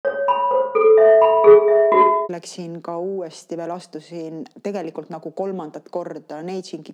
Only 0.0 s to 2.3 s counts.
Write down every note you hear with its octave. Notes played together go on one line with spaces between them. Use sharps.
C#5
B5
C5
A4
E5
B5
G#4
E5
F#4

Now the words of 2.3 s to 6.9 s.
läksin ka uuesti veel astusin tegelikult nagu kolmandat korda Neitsingi